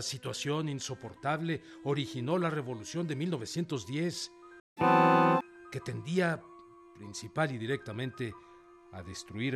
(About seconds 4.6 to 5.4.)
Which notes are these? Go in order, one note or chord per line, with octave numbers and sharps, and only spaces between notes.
E3 F#3 B3 C4 A5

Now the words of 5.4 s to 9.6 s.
que tendía principal y directamente a destruir